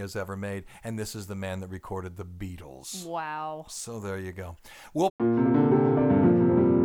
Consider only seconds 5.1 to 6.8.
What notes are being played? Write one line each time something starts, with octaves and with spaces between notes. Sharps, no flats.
A#2 F4
C3
A#3
D3
C3 G4
A#2
C3 D5
G2
A#2 F3
C3
F2
G3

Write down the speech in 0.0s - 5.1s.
has ever made. And this is the man that recorded the Beatles. Wow. So there you go. We'll